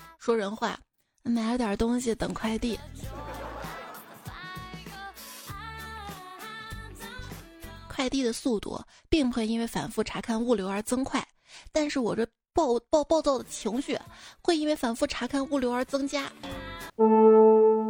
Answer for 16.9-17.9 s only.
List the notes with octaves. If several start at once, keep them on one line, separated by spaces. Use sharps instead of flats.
A3 A4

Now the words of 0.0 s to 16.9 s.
说人话，买了点东西等快递。快递的速度并不会因为反复查看物流而增快，但是我这暴暴暴躁的情绪会因为反复查看物流而增加。